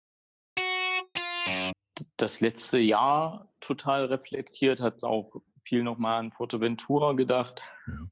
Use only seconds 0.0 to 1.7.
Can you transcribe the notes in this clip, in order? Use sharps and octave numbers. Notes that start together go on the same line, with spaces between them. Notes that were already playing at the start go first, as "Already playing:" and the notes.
F#4
F4
F#2